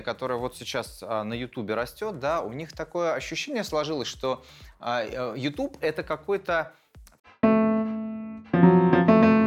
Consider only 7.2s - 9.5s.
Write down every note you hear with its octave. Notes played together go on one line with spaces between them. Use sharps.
A3
F3
F#3
F3
A3
A3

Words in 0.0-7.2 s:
которое вот сейчас а, на Ютубе растет, да, у них такое ощущение сложилось, что а, э, Ютуб это какой-то